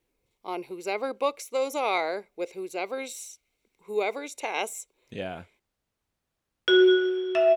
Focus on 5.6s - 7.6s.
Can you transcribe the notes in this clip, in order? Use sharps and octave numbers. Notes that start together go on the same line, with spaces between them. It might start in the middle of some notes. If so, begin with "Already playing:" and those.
F#4
E5